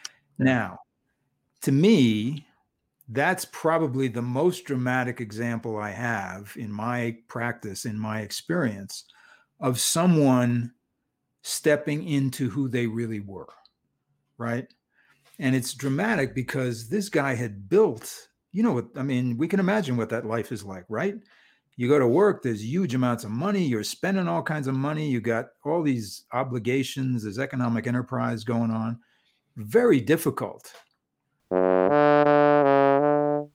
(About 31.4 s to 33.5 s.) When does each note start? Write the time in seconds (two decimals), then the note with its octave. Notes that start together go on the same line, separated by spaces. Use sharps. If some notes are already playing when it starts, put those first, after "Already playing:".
31.51 F#2
31.88 D3
32.25 D3
32.63 C#3
33.00 D3